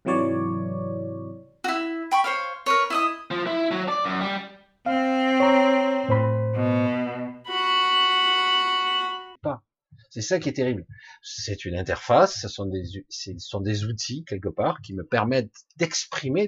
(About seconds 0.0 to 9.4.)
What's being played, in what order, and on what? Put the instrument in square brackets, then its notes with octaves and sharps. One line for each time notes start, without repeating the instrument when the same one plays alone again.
[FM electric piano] G#2 C3 E3 F#3 C#5 D5
[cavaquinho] E4 F#4
G5 B5 C#6
C5 C#5 F5
A#4 B4 C#5
E4 D#5 D#6
[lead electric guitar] F3
E4
F#3
D5
F#2
G3
[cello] C4 [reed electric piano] F5
[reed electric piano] C#5 A#5
A2 C5 B5
[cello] B2
[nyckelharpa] F#4 B5